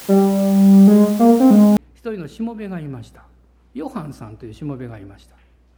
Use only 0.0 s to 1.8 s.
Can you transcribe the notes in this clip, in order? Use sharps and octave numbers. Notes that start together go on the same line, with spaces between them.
G3
G#3
A#3
C4
G#3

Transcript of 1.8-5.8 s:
一人のしもべがいました。ヨハンさんというしもべがいました、